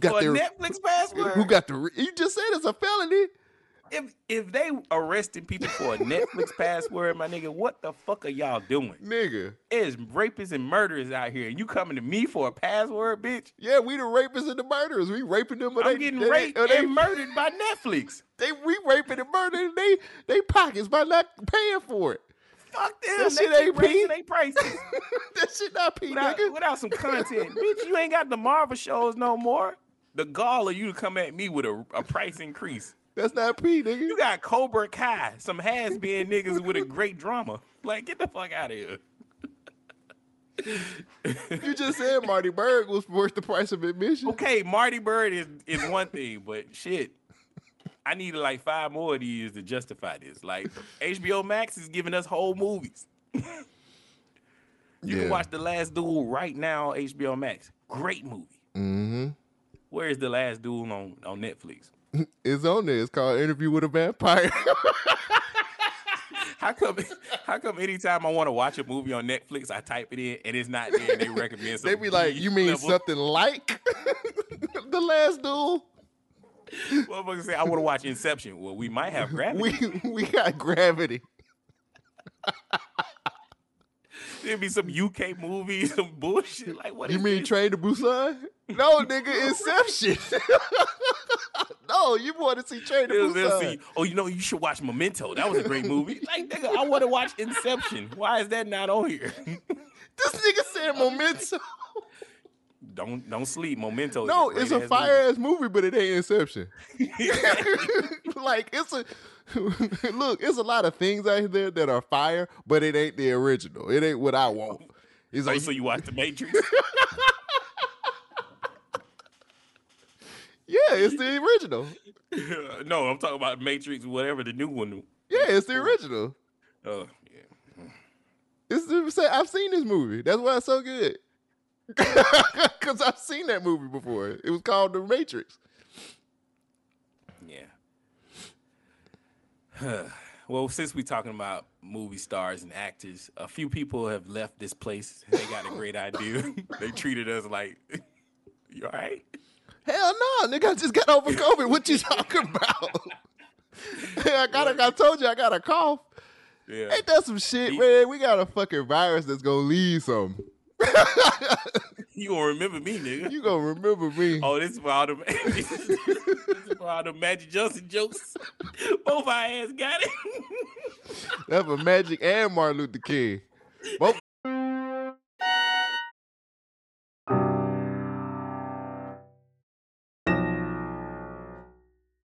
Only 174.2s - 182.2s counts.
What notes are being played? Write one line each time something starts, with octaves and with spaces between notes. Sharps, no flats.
C4
F#5 A#5 F#6
G2 C3 F#4 D#6
B1 F3 A#6 E7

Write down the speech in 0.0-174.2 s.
got For their Netflix password. who got the? You just said it's a felony. If if they arresting people for a Netflix password, my nigga, what the fuck are y'all doing? Nigga, It's rapists and murderers out here, and you coming to me for a password, bitch? yeah, we the rapists and the murderers. We raping them, but I'm they, getting they, raped uh, they, and murdered by Netflix. They we raping and murdering they they pockets by not paying for it. Fuck them. That shit ain't raising their prices that shit not P, without, nigga. without some content. bitch, you ain't got the Marvel shows no more. The gall of you to come at me with a, a price increase. That's not P, nigga. You got Cobra Kai, some has been niggas with a great drama. Like, get the fuck out of here. You just said Marty Byrde was worth the price of admission. Okay, Marty Byrde is is one thing, but shit. I needed like five more of these to justify this. Like HBO Max is giving us whole movies. you Yeah. can watch The Last Duel right now on HBO Max. Great movie. Mm-hmm. Where is The Last Duel on, on Netflix? It's on there. It's called Interview with a Vampire. How come how come anytime I want to watch a movie on Netflix, I type it in and it's not there and they recommend something. they some be like, "You mean level- something like the last duel?" Motherfuckers say I want to watch Inception. Well, we might have gravity. We we got gravity. There'd be some UK movie, some bullshit. Like what You mean this? Train to Busan? No, nigga, Inception. no, you want to see Train to They'll, they'll Busan? see. Oh, you know, you should watch Memento. That was a great movie. like, nigga, I want to watch Inception. Why is that not on here? This nigga said Memento. don't don't sleep. Memento. No, it's a fire ass movie, but it ain't Inception. like it's a look. It's a lot of things out there that are fire, but it ain't the original. It ain't what I want. It's oh, like so you watch The Matrix? yeah, it's the original. no, I'm talking about Matrix, whatever the new one. Yeah, it's the original. Oh, yeah. It's the, say, I've seen this movie. That's why it's so good. Because I've seen that movie before. It was called The Matrix. Yeah. well, since we're talking about movie stars and actors, a few people have left this place. They got a great idea. they treated us like, you all right? Hell no, nigga! I just got over COVID. What you talking about? I got. a- I told you I got a cough. Yeah. Ain't that some shit, He- man? We got a fucking virus that's gonna leave something. You gonna remember me, nigga. You gonna remember me? Oh, this is for all the this is for all the Magic Johnson jokes. Both our ass got it. That's for Magic and Martin Luther King. Both